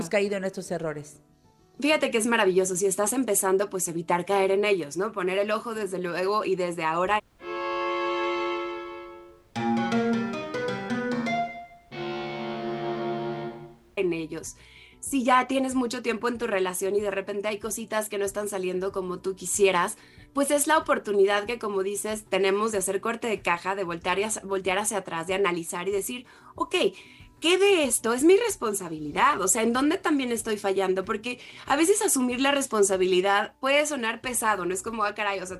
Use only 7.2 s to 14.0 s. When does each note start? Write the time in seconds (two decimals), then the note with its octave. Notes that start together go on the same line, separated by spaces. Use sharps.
7.42 F4 A4 C#5
9.56 A#2
9.77 F#3
9.92 A#3
10.13 G3
10.33 D#4
10.54 B3
10.68 G3
10.90 B3
11.11 D#2
11.26 F5
11.92 D2 A#2 F4 F#4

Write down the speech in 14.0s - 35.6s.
en ellos. Si ya tienes mucho tiempo en tu relación y de repente hay cositas que no están saliendo como tú quisieras, pues es la oportunidad que, como dices, tenemos de hacer corte de caja, de voltear, y voltear hacia atrás, de analizar y decir, ok, ¿qué de esto es mi responsabilidad? O sea, ¿en dónde también estoy fallando? Porque a veces asumir la responsabilidad puede sonar pesado, no es como, ah, caray, o sea,